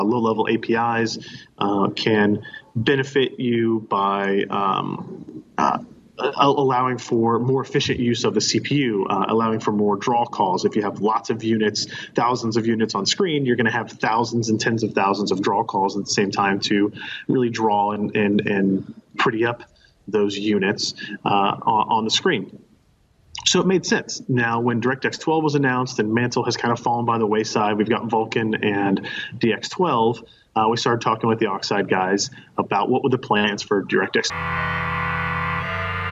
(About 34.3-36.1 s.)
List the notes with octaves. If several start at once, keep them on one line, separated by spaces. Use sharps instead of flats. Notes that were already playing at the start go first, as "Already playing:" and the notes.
Already playing: F2 C3 E3
D#5
F#2 D3 F3 E5